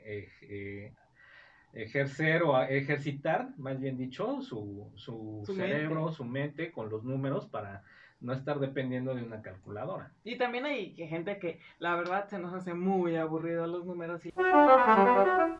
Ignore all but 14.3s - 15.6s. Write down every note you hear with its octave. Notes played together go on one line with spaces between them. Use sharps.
F#4
D4
C4
B3
A3
G3
B3
G3
F#4
E4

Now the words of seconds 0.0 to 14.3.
Eh, eh, ejercer o ejercitar, más bien dicho, su, su, cerebro, su mente con los números para no estar dependiendo de una calculadora. Y también hay gente que la verdad se nos hace muy aburrido los números y